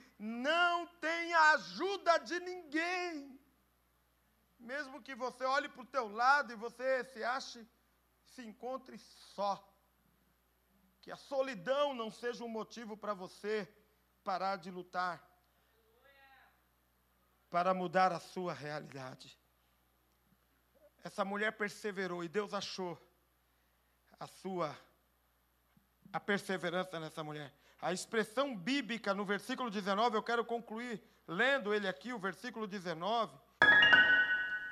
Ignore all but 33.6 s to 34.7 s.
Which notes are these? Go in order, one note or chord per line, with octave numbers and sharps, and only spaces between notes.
G#6
A#6
F7
F#6